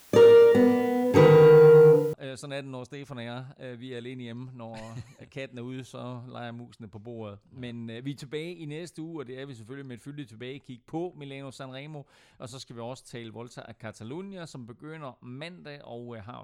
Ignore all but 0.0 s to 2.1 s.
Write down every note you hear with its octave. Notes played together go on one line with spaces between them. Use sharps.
A#4 D5
B3
D3 D#3 A#4 B4